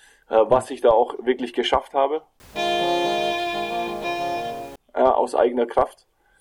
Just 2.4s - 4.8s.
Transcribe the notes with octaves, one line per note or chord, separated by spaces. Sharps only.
D#3 G#3 F4
C#3 F3
D#3 G#3
D#3 G#3
F3 A#3
D#3 G#3
C#3 F3 F4
C#3 F3
A#2 D#3
C#3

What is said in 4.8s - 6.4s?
äh, aus eigener Kraft.